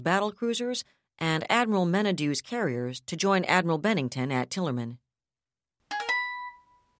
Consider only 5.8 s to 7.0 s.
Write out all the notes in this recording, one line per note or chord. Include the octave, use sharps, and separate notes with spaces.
G#4
A#4
B5